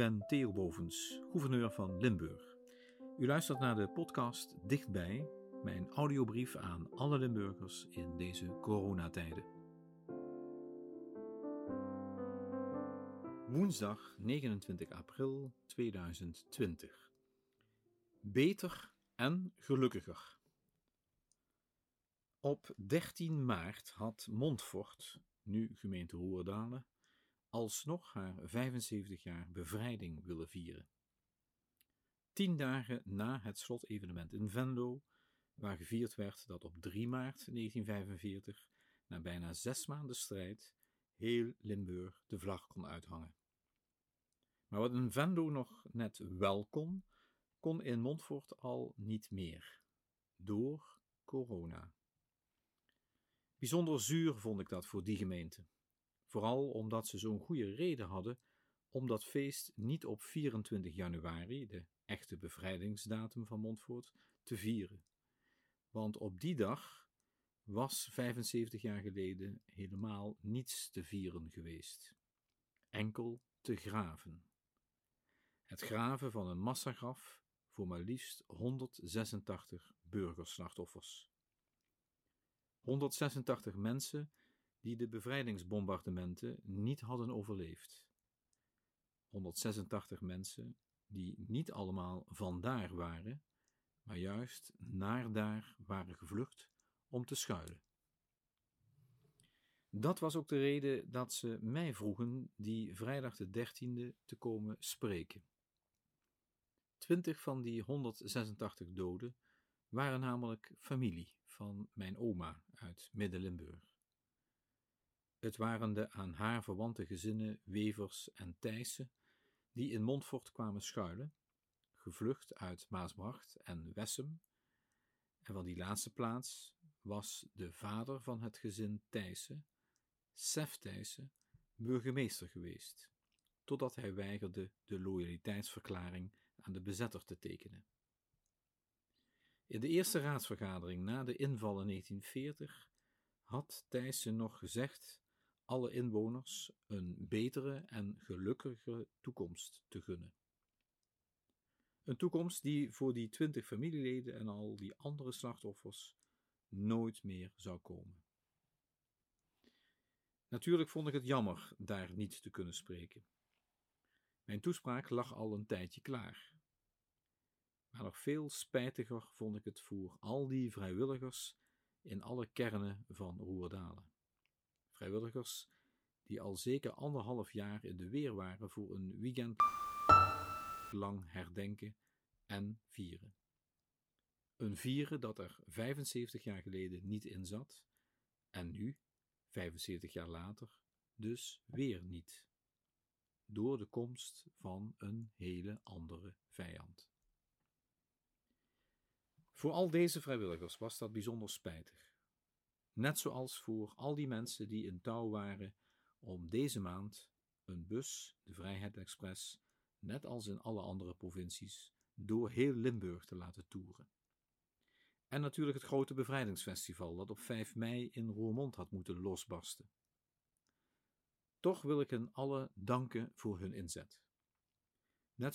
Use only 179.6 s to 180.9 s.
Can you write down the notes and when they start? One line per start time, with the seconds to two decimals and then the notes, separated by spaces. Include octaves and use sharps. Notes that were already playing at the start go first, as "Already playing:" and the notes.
Already playing: D6
180.09 E6